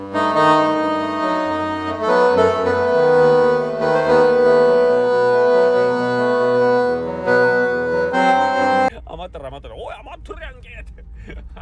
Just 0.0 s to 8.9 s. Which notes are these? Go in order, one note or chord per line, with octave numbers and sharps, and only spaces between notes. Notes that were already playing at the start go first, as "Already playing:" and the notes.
Already playing: G2
A3 D#4 D#5
D#3 D#4 D#5
G2
G2
A3
F#3
F#2
F#2
A3
A4
F#3 B3 B4
F#2
A3 A4
F#2
B3 B4
A3
D#3
D#2
D#2
A3
D#3 B4
C5
D#2
B3 B4
D#2
A3
F#3
B2
B2
A3
F#3
B2
B2
A3
B2
B3
E2
F#3
B2 B3 B4
B3
E2
F#3
F#3 C4 C5
G2
G2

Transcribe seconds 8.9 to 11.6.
余ったら余ったら「おい余っとるやんけ!」って